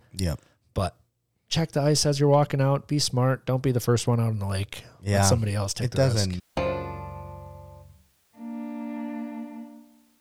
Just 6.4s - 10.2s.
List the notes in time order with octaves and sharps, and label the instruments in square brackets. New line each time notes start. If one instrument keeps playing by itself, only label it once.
[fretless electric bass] C#2 F#2 [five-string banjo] F3 D4
[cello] A#3 D4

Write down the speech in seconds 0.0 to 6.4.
Yep. Check the ice as you're walking out. Be smart. Don't be the first one out in the lake. Yeah. Let somebody else take It the doesn't risk.